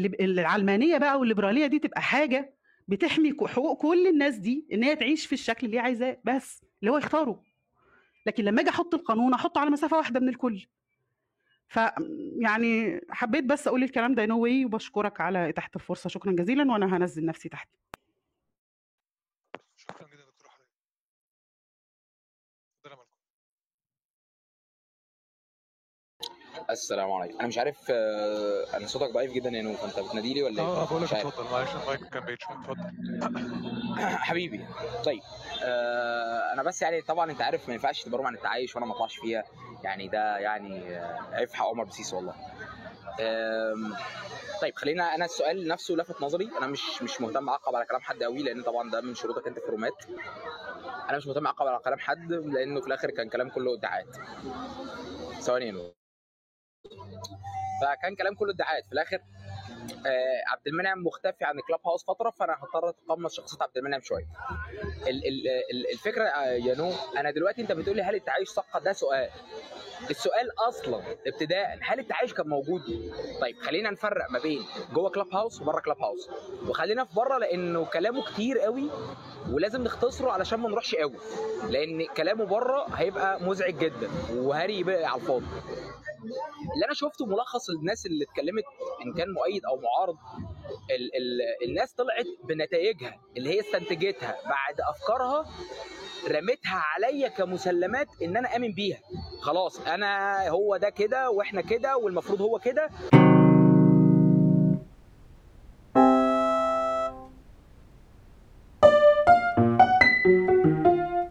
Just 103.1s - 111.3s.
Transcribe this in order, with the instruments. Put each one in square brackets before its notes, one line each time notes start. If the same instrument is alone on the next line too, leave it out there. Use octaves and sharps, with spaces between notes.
[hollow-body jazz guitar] C3 D#3 F#3
[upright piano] C4 G4 G#5 [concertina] E5
[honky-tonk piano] D5
F5
A#2
F#5
B6
F#3
F#4
D#3
F4